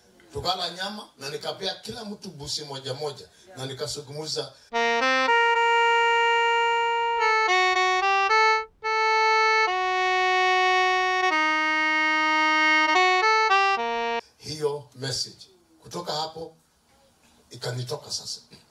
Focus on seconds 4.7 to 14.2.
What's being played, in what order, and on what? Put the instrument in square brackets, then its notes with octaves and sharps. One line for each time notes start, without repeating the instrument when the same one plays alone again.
[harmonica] A#3
C4
A#4
A#4
A4
F#4
F#4
G4
A4
A4
F#4
F#4
D#4
D#4
F#4
A4
G4
A#3